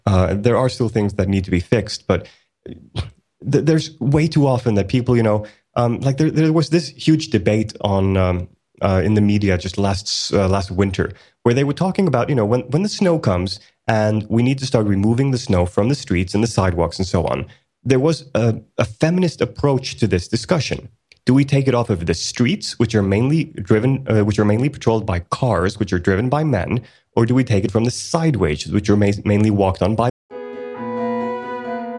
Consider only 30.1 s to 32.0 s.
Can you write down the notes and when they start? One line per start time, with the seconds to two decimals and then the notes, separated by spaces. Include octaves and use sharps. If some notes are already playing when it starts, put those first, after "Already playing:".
30.31 B3 G#4
30.53 B3
30.75 A#2 B4
30.97 A#3
31.21 F#4
31.42 B3
31.64 A#3